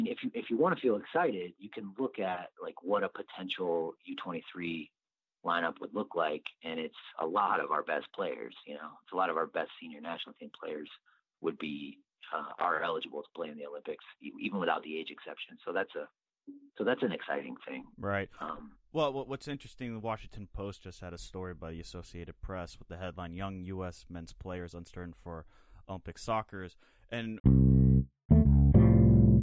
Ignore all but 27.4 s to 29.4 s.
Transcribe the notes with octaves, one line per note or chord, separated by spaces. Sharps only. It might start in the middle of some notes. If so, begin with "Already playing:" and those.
C2
D#2 A3
C#2
C2 A2 F3 G3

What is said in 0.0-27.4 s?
if you if you want to feel excited, you can look at like what a potential U23 lineup would look like, and it's a lot of our best players. You know, it's a lot of our best senior national team players would be uh, are eligible to play in the Olympics, even without the age exception. So that's a so that's an exciting thing. Right. Um, Well, what's interesting, the Washington Post just had a story by the Associated Press with the headline "Young U.S. Men's Players Uncertain for Olympic Soccer's," and